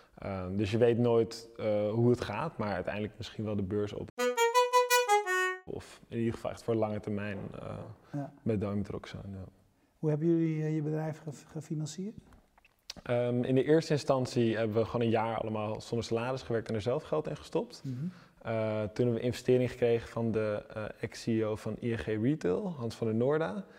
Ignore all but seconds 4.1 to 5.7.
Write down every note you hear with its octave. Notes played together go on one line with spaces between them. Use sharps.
B3
A#4
B4
B4
B4
G#4
F#4